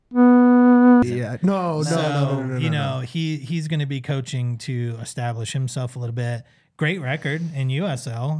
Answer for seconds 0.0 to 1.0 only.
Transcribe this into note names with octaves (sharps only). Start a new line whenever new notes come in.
B3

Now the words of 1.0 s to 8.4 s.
season. Yeah. No, no, So, no, no, no, no, you no. know, he he's going to be coaching to establish himself a little bit. Great record in USL.